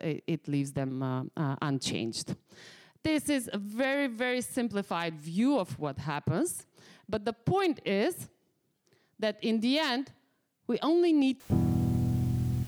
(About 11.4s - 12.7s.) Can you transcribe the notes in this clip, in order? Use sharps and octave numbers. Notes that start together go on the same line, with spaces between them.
E1 G2 B2 E3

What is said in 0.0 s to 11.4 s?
it, it, leaves them uh, uh, unchanged. This is a very, very simplified view of what happens. But the point is that in the end, we only need